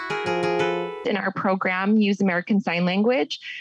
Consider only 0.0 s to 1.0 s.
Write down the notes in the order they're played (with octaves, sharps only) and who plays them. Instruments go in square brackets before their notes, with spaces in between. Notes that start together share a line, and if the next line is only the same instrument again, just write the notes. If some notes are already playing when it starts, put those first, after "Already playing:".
Already playing: [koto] E4 F#4
G#4 A#4
[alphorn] F3 [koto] G#4 A#4
[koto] G#4 A#4
A4 B4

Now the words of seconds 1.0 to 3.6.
in our program use American Sign Language.